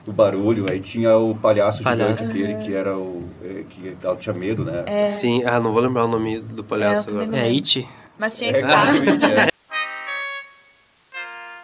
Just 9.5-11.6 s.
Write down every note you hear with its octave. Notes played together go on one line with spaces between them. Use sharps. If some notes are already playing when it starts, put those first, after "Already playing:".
C4 D#4 G4 D#5
C#5
A#3 F4 C5